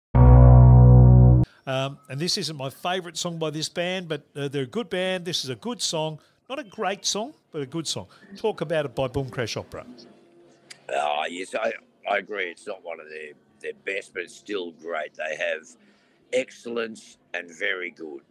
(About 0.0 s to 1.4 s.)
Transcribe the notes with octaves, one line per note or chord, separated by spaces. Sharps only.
B1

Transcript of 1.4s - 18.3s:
Um, and this isn't my favourite song by this band, but uh, they're a good band. This is a good song, not a great song, but a good song. Talk about it by Boom Crash Opera. Oh, yes, I, I agree. It's not one of their, their best, but it's still great. They have excellence and very good.